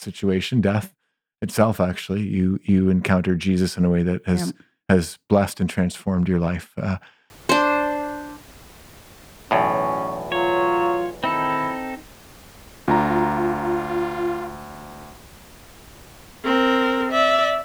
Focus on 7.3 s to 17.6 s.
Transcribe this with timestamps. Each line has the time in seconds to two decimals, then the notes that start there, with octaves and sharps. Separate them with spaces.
7.49 D4 C5
9.51 B1 E2 A2 C#4
10.32 F#3 F4 C#5
11.24 D#3 C4 D#4 E4 A4
12.88 D2 D4 F4 A#5
16.45 C4 A#4
17.11 D5 E5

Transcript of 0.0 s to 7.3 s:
situation, death itself, actually, you you encounter Jesus in a way that has has blessed and transformed your life. Uh,